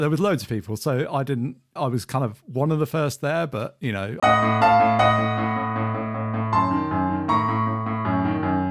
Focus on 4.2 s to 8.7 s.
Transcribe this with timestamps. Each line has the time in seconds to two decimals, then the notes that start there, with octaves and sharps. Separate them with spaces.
4.22 A2 D#5 F#5
4.42 A2
4.61 A2 F5 A5
4.80 A2
4.99 A2 D#5 F#5
5.18 A2
5.38 A2
5.56 A2
5.76 A2
5.94 A2
6.14 A2
6.34 A2
6.53 F#2 A5 C6
6.71 D#3
6.91 F#2
7.09 D#3
7.28 A2 A#5 C#6
7.48 A2
7.67 A2
7.86 A2
8.05 F#2
8.25 D#3
8.43 F#2